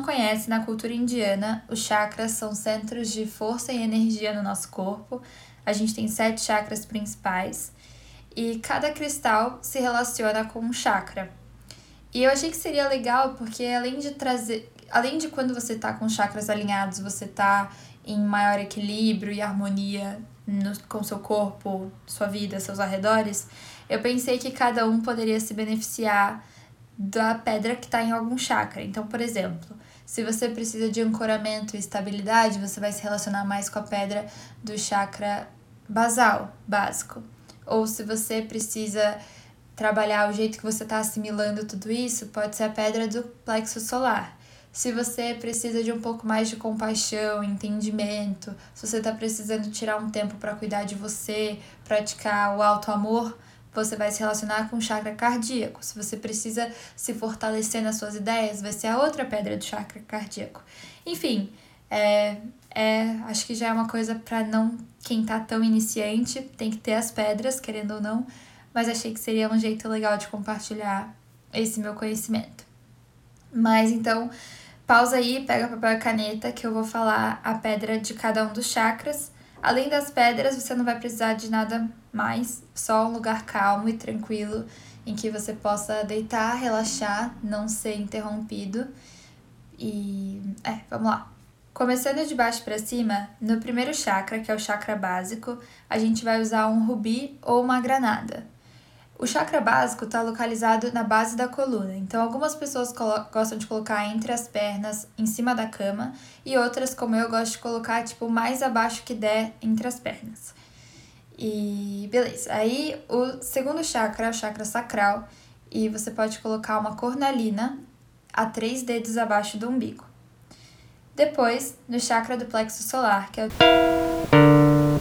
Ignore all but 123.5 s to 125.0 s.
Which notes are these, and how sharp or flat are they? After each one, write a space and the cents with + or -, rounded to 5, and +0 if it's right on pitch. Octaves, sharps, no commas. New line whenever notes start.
E4 +0 B4 -40 F5 +0
D3 +0 A#4 +0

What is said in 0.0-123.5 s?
conhece, na cultura indiana, os chakras são centros de força e energia no nosso corpo. A gente tem sete chakras principais e cada cristal se relaciona com um chakra. E eu achei que seria legal porque além de trazer, além de quando você tá com chakras alinhados, você tá em maior equilíbrio e harmonia no, com seu corpo, sua vida, seus arredores, eu pensei que cada um poderia se beneficiar da pedra que está em algum chakra. Então, por exemplo, se você precisa de ancoramento e estabilidade, você vai se relacionar mais com a pedra do chakra basal, básico. Ou se você precisa trabalhar o jeito que você está assimilando tudo isso, pode ser a pedra do plexo solar. Se você precisa de um pouco mais de compaixão, entendimento, se você está precisando tirar um tempo para cuidar de você, praticar o alto amor, você vai se relacionar com o chakra cardíaco. Se você precisa se fortalecer nas suas ideias, vai ser a outra pedra do chakra cardíaco. Enfim, é, é, acho que já é uma coisa para não quem tá tão iniciante, tem que ter as pedras, querendo ou não, mas achei que seria um jeito legal de compartilhar esse meu conhecimento. Mas então, pausa aí, pega papel e caneta que eu vou falar a pedra de cada um dos chakras. Além das pedras, você não vai precisar de nada mais, só um lugar calmo e tranquilo em que você possa deitar, relaxar, não ser interrompido. E é, vamos lá. Começando de baixo para cima, no primeiro chakra, que é o chakra básico, a gente vai usar um rubi ou uma granada. O chakra básico está localizado na base da coluna, então algumas pessoas gostam de colocar entre as pernas, em cima da cama, e outras, como eu, gosto de colocar tipo mais abaixo que der entre as pernas. E beleza. Aí o segundo chakra é o chakra sacral, e você pode colocar uma cornalina a três dedos abaixo do umbigo. Depois, no chakra do plexo solar, que é o